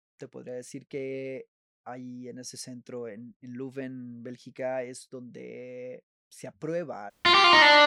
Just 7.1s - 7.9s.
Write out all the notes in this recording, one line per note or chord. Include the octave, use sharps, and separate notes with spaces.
F4
G4
F4
D#4
D4